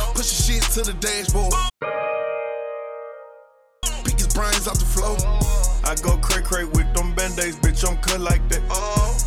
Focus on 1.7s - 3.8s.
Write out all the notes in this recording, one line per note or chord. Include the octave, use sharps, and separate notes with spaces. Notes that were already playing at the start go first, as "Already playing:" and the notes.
A#4 C5 D5 D#5 G#5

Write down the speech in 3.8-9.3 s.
Pick his brains off the floor. Oh. I go cray cray with them band aids, bitch, I'm cut like that. Oh.